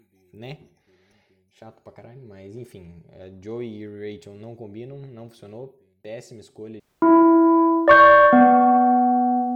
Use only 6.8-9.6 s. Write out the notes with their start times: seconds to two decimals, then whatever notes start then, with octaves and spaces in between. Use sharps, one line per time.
7.02 E4
7.88 D5 C#6 G6
8.33 B3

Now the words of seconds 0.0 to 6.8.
né? Chato pra caralho, mas enfim, é, Joey e Rachel não combinam, não funcionou, péssima escolha